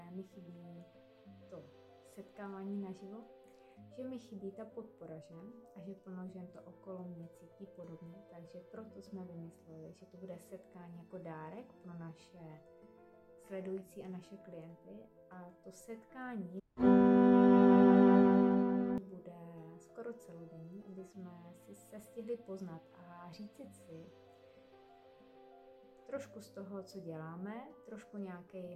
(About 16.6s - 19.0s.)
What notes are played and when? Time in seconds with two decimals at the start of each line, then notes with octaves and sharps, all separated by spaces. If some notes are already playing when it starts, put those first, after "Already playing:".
16.78 G3 B3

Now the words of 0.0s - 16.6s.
mi chybí to setkávání naživo, že mi chybí ta podpora žen a že plno žen to okolo mě cítí podobně, takže proto jsme vymysleli, že to bude setkání jako dárek pro naše sledující a naše klienty a to setkání